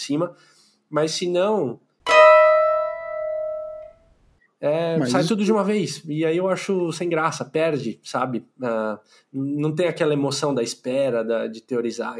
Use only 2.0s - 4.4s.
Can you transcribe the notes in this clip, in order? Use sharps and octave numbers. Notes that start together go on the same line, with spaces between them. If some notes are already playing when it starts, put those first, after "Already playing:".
D#5 E5 B5